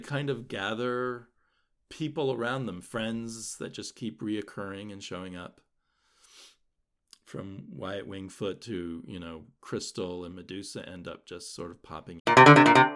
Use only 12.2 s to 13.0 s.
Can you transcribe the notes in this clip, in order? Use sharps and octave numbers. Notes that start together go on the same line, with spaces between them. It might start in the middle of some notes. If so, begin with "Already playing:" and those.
A#2
C3
D3
C3
A#2
C3